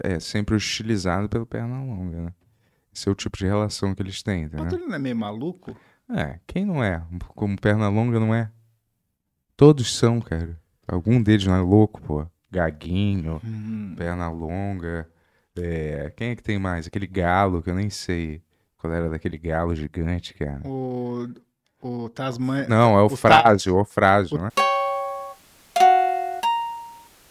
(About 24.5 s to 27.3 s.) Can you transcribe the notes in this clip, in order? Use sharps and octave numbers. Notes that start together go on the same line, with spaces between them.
C#5 G5
F#4 F5
A#5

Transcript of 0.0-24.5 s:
É sempre hostilizado pelo Pernalonga, né? Esse é o tipo de relação que eles têm, entendeu? Patolino é meio maluco? É, quem não é? Como Pernalonga não é? Todos são, cara. Algum deles não é louco, pô. Gaguinho, Hum. Pernalonga. É, quem é que tem mais? Aquele galo que eu nem sei qual era daquele galo gigante, cara. O, o Tasman... Não, é o, o Frásio, o Frásio, O né?